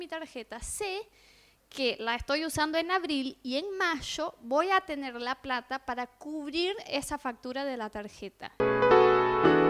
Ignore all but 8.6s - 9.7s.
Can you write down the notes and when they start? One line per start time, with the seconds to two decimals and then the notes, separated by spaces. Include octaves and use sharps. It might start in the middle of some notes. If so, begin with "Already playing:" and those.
Already playing: B2 A3 C#4 G#4 B4
8.82 B4
8.91 F#4 A4
9.43 E3 B3 D4 F#4